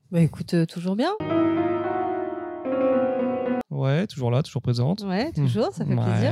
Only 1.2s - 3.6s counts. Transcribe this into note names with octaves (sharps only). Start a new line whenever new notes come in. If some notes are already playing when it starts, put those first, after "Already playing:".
Already playing: G#2 D#3 F#3 D#4
E4
F4
F#4
C4
C#4
C4
B3
B3
B3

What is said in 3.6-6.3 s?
Ouais, toujours là, toujours présente. Ouais, toujours, ça fait Ouais, plaisir.